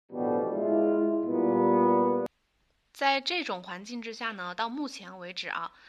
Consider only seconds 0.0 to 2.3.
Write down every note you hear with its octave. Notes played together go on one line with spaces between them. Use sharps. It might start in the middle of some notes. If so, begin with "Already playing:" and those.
A1 B2 D3 F3 G3
G#3 E4 F4
A#2 G3 B3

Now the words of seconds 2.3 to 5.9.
在这种环境之下呢，到目前为止啊，